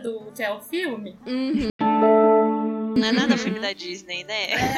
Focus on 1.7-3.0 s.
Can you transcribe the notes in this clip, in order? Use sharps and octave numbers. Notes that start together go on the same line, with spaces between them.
A3 D4
A4 E5
D4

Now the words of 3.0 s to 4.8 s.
Não é nada filme da Disney, né?